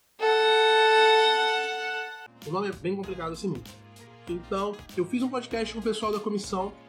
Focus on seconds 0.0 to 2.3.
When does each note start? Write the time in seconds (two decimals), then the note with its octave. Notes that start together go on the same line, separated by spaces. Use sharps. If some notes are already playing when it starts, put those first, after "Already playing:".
0.20 A4 F#5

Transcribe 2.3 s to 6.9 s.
O nome é bem complicado assim mesmo. Então, eu fiz um podcast com o pessoal da comissão